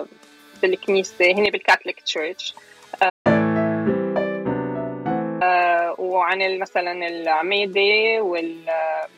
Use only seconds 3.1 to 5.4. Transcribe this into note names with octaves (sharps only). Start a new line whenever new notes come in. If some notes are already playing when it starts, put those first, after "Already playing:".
A2 E3 A3 D5
E5
E3 G3 C4
D5
C3 F#3 B3 D4
E5
E3 A3 C4 F#5